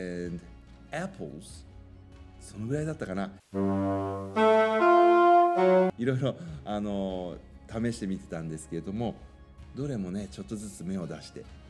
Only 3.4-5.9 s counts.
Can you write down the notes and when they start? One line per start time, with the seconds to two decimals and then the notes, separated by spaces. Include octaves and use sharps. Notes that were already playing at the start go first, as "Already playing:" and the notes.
3.53 G2
4.36 A3
4.80 F4
5.55 F#3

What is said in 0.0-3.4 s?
and apples そのぐらいだったかな。